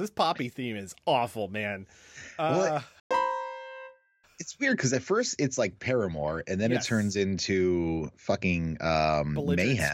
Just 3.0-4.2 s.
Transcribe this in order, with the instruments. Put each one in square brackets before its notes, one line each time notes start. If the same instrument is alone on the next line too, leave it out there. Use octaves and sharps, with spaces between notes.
[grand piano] C5 A#5 B5